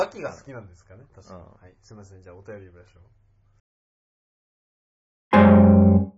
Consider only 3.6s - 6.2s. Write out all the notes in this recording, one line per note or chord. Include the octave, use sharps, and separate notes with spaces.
F#2 G3 G#3 C5 G#5 C6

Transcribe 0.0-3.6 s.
バキが好きなんですかね確かに。うんはい。すいません。じゃあお便り呼びましょう。